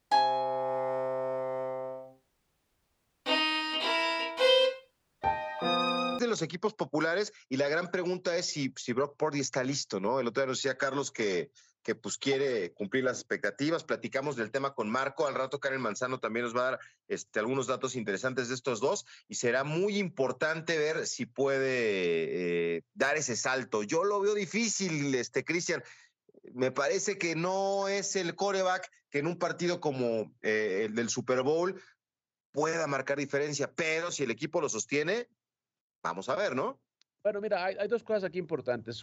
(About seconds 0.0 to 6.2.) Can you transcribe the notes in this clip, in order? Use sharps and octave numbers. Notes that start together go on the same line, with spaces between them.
C3 G#5
D#4
E4 A#4
B4 C5
D#5 G5 A5
F3 B3 F4 C5 D#6